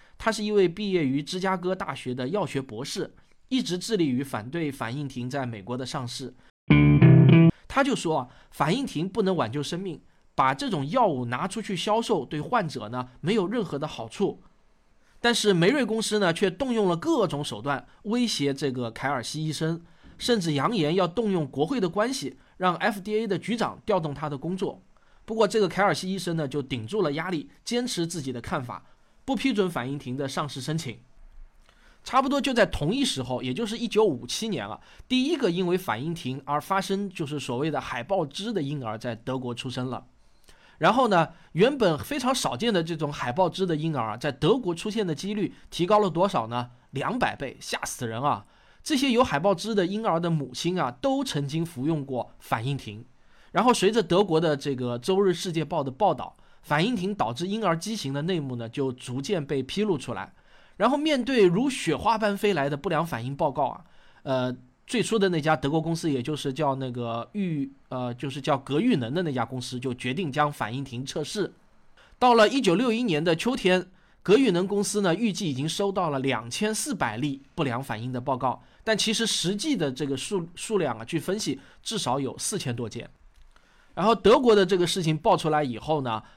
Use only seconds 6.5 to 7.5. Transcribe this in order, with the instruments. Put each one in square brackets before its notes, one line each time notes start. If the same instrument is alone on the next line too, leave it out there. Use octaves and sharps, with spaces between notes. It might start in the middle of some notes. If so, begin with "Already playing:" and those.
[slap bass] D2 D3
C3 E3
F3
E3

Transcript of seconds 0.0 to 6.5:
他是一位毕业于芝加哥大学的药学博士。一直致力于反对反应停在美国的上市，